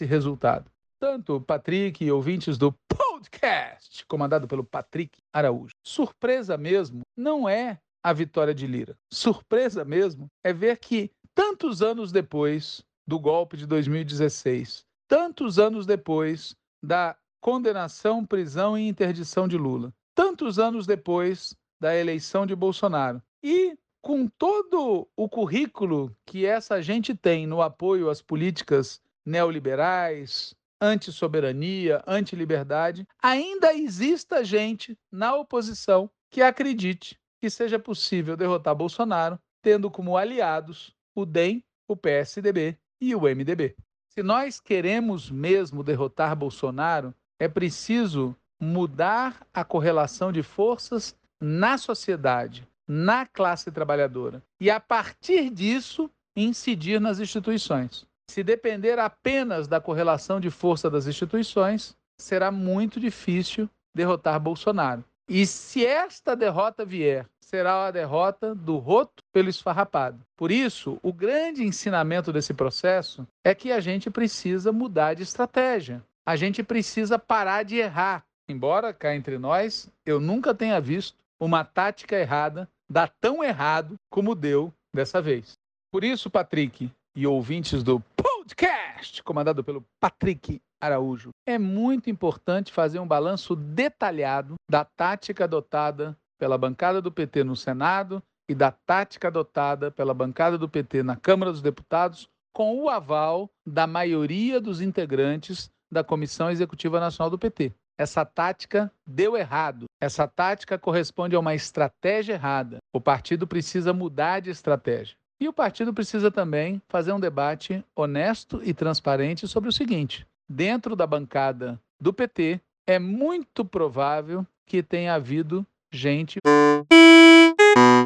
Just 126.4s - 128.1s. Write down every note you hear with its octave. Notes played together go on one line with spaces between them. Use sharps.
D3
E4
G#4
B2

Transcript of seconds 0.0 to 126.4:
resultado. Tanto Patrick e ouvintes do podcast, comandado pelo Patrick Araújo, surpresa mesmo não é a vitória de Lira. Surpresa mesmo é ver que tantos anos depois do golpe de 2016, tantos anos depois da condenação, prisão e interdição de Lula. Tantos anos depois da eleição de Bolsonaro. E com todo o currículo que essa gente tem no apoio às políticas neoliberais, anti-soberania, anti-liberdade, ainda exista gente na oposição que acredite que seja possível derrotar Bolsonaro tendo como aliados o DEM, o PSDB e o MDB. Se nós queremos mesmo derrotar Bolsonaro, é preciso mudar a correlação de forças na sociedade, na classe trabalhadora. E a partir disso, incidir nas instituições. Se depender apenas da correlação de força das instituições, será muito difícil derrotar Bolsonaro. E se esta derrota vier, será a derrota do roto pelo esfarrapado. Por isso, o grande ensinamento desse processo é que a gente precisa mudar de estratégia a gente precisa parar de errar. Embora cá entre nós, eu nunca tenha visto uma tática errada dar tão errado como deu dessa vez. Por isso, Patrick e ouvintes do podcast, comandado pelo Patrick Araújo, é muito importante fazer um balanço detalhado da tática adotada pela bancada do PT no Senado e da tática adotada pela bancada do PT na Câmara dos Deputados, com o aval da maioria dos integrantes da Comissão Executiva Nacional do PT. Essa tática deu errado. Essa tática corresponde a uma estratégia errada. O partido precisa mudar de estratégia. E o partido precisa também fazer um debate honesto e transparente sobre o seguinte: dentro da bancada do PT, é muito provável que tenha havido gente